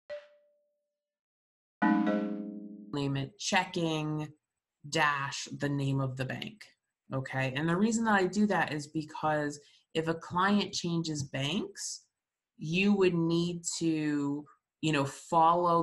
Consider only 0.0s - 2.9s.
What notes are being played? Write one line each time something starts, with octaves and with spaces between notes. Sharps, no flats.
D5
F#3 G#3 A3 C4 C#4 D#4
G#3 G#4 C5 D#5